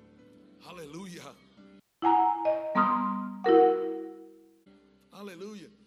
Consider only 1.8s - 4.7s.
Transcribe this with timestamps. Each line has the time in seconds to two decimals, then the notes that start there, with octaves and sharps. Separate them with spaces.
2.02 E4 F#5 G#5 A#5
2.45 D#5
2.75 G3 B3 A#5 C6 D#6 F6
3.44 E4 F#4 A#4 F#5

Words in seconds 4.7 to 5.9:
Aleluia.